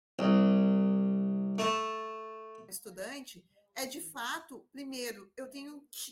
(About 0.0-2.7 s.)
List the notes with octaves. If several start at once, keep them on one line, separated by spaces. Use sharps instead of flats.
C2
A3 A5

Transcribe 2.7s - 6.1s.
estudante é de fato, primeiro, eu tenho